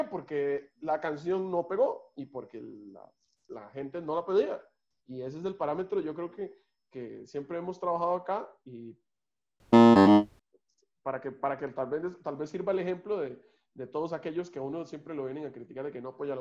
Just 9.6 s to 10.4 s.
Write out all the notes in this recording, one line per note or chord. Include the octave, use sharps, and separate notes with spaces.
A#2
G2
G#2